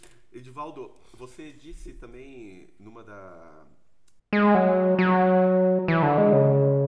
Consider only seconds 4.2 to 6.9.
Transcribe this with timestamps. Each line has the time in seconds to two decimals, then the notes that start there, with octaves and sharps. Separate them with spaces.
4.33 G#3
4.55 F#3
4.99 F#3
5.88 E3
6.02 D3
6.18 G#3
6.33 C#3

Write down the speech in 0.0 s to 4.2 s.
Edivaldo, você disse também numa da,